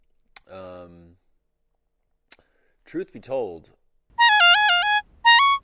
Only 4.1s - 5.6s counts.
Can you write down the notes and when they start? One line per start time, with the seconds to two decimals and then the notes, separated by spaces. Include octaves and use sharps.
4.18 A#5
4.29 G#5
4.40 F5
4.55 G#5
4.69 F5
4.83 G#5
5.25 A#5
5.39 C#6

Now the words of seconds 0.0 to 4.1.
Um, truth be told,